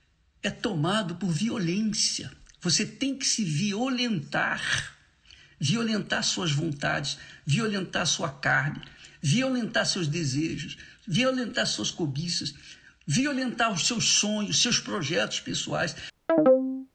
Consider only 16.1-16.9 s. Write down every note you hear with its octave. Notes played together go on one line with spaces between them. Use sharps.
E4
D#3
C4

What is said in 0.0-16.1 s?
é tomado por violência. Você tem que se violentar, violentar suas vontades, violentar sua carne, violentar seus desejos, violentar suas cobiças, violentar os seus sonhos, seus projetos pessoais.